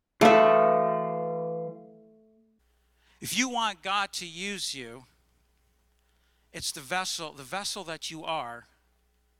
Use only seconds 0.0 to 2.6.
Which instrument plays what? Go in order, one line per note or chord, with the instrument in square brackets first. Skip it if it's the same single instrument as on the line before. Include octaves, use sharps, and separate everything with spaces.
[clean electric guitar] E3 F5 [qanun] A3 E5